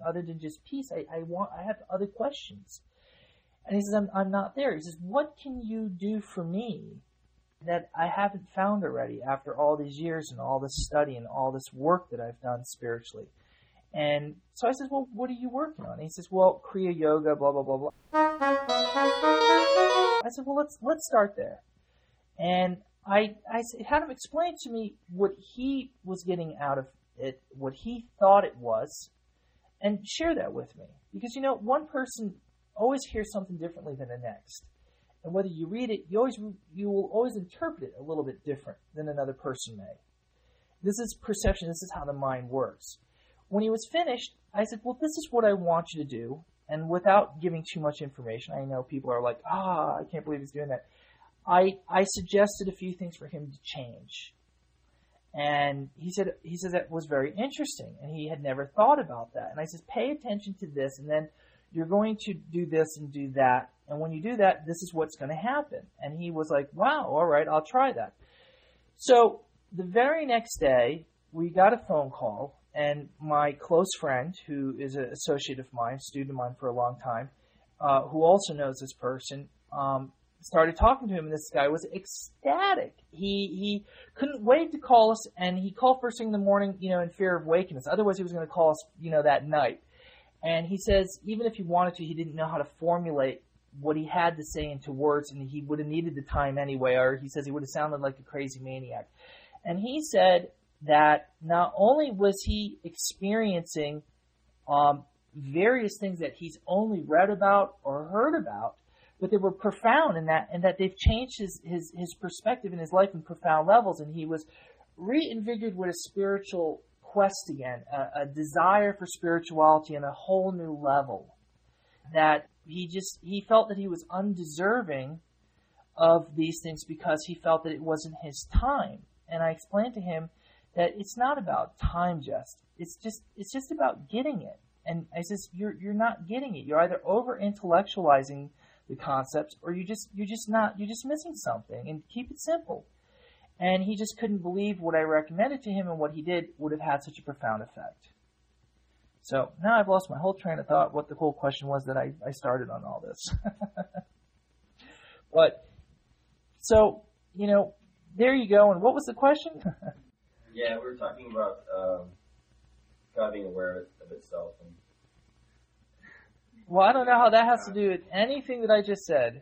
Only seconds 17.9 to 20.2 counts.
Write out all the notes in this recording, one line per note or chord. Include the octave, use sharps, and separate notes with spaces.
D#4
C#4
B3 E5
B4
C#4
B4
D#4 A#4
A#4
E4
C#5
F#4 D#5
F#4 B4
A#4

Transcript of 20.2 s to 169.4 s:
I said, Well, let's, let's start there. And I, I had him explain to me what he was getting out of it, what he thought it was, and share that with me. Because, you know, one person always hears something differently than the next. And whether you read it, you always you will always interpret it a little bit different than another person may. This is perception. This is how the mind works. When he was finished, I said, "Well, this is what I want you to do." And without giving too much information, I know people are like, "Ah, I can't believe he's doing that." I I suggested a few things for him to change, and he said he said that was very interesting, and he had never thought about that. And I said, "Pay attention to this, and then you're going to do this and do that, and when you do that, this is what's going to happen. And he was like, wow, all right, I'll try that. So the very next day, we got a phone call, and my close friend, who is an associate of mine, student of mine for a long time, uh, who also knows this person, um, started talking to him, and this guy was ecstatic. He he couldn't wait to call us, and he called first thing in the morning, you know, in fear of waking us. Otherwise, he was going to call us, you know, that night. And he says even if he wanted to, he didn't know how to formulate what he had to say into words, and he would have needed the time anyway, or he says he would have sounded like a crazy maniac. And he said that not only was he experiencing um, various things that he's only read about or heard about, but they were profound in that, and that they've changed his, his, his perspective in his life in profound levels, and he was reinvigorated with a spiritual quest again, a, a desire for spirituality on a whole new level. That he just he felt that he was undeserving of these things because he felt that it wasn't his time. And I explained to him that it's not about time just. It's just it's just about getting it. And I says you're you're not getting it. You're either over intellectualizing the concepts or you just you're just not you're just missing something and keep it simple. And he just couldn't believe what I recommended to him and what he did would have had such a profound effect. So now I've lost my whole train of thought what the whole question was that I, I started on all this. but, so, you know, there you go. And what was the question? yeah, we were talking about um, God being aware of itself. And well, I don't know how that has to do with anything that I just said.